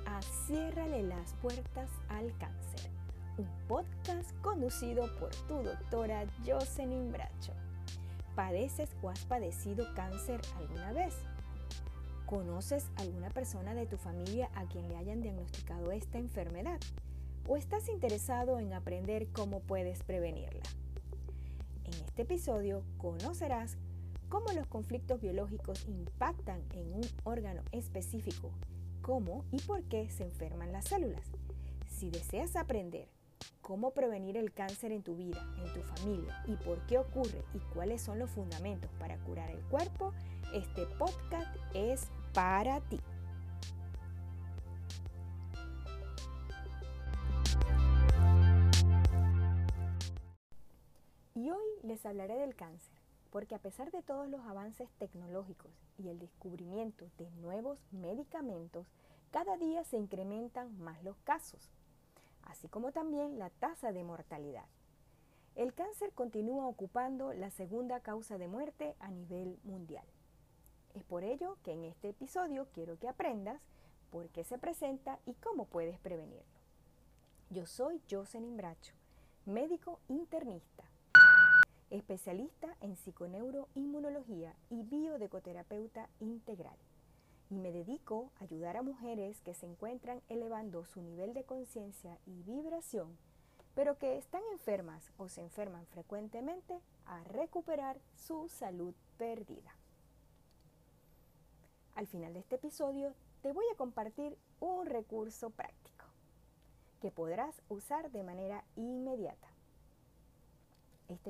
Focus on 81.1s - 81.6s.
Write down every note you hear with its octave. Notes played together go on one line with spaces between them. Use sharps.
F#6